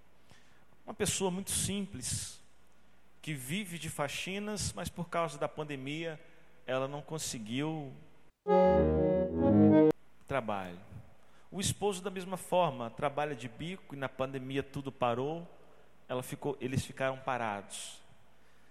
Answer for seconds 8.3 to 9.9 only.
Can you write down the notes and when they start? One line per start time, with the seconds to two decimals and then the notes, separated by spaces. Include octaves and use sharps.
8.48 F#3 G#4
8.64 D#2
8.78 D#3
8.94 F#3
9.09 E2
9.24 E2
9.39 G#2 C#4
9.55 D#3
9.70 D#3 D#4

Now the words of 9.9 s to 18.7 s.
trabalho. O esposo da mesma forma, trabalha de bico e na pandemia tudo parou, ela ficou, eles ficaram parados.